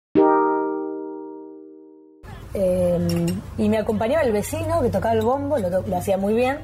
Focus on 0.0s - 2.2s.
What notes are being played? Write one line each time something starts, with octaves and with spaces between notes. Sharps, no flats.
D#4 G4 A#4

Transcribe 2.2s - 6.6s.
eh, y me acompañaba el vecino que tocaba el bombo, lo, lo hacía muy bien,